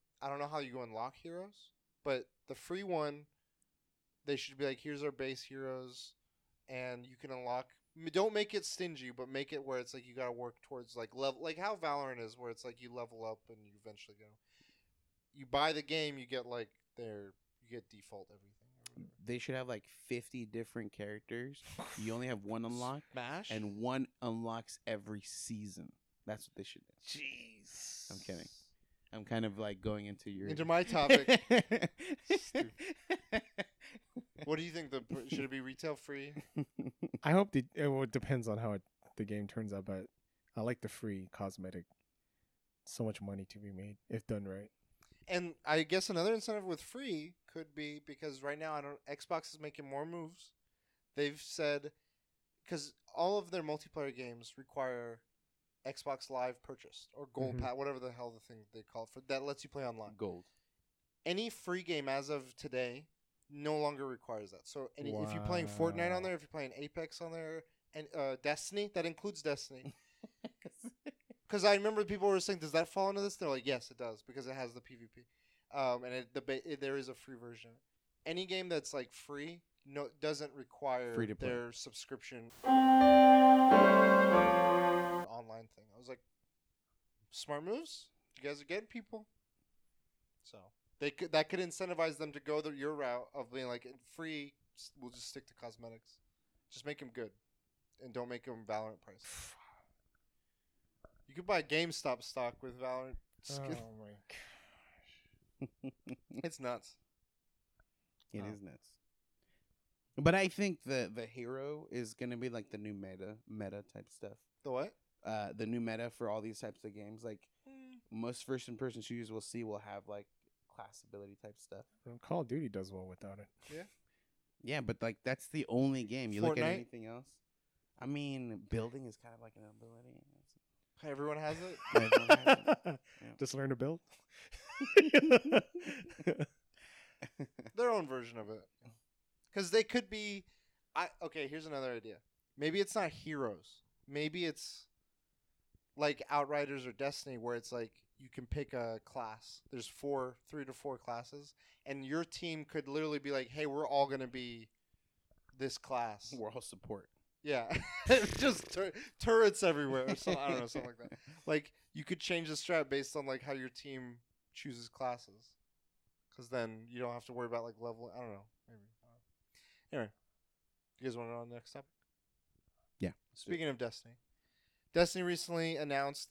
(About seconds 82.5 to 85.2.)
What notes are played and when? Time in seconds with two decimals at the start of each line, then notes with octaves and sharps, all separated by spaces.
82.64 C4
83.01 D5
83.71 G3 A3 C#4 C5
84.33 F3 C#5 D6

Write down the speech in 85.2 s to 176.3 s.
online thing." I was like, smart moves. You guys are getting people. So they could that could incentivize them to go the your route of being like free. We'll just stick to cosmetics. Just make them good, and don't make them Valorant price. You could buy GameStop stock with Valorant. skin. Oh my It's nuts. It Oh. is nuts. But I think the the hero is gonna be like the new meta meta type stuff. The what? Uh, the new meta for all these types of games, like most first in person shooters we'll see will have like class ability type stuff. god. Call of Duty does well without it. Yeah, Yeah, but like that's the only game. You look at Fortnite? anything else. I mean, building is kind of like an ability. Everyone has it. Everyone has it. Yeah. Just learn to build. Their own version of it. Because they could be. I okay. Here's another idea. Maybe it's not heroes. Maybe it's like Outriders or Destiny, where it's like you can pick a class. There's four, three to four classes, and your team could literally be like, "Hey, we're all gonna be this class." World support. Yeah, just tur- turrets everywhere. Or something, I don't know, something like that. Like you could change the strat based on like how your team chooses classes, because then you don't have to worry about like level. I don't know. Maybe. Anyway, you guys want to know the next topic? Yeah. Speaking of Destiny, Destiny recently announced